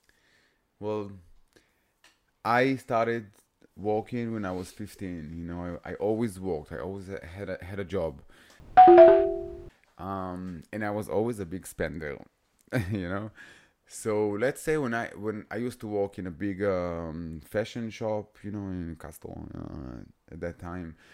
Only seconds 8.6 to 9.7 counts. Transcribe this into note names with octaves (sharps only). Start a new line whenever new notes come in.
F#5
F4
E5
G4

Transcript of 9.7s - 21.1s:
um and I was always a big spender you know? So let's say when I when I used to work in a big um, fashion shop you know in Castle uh, at that time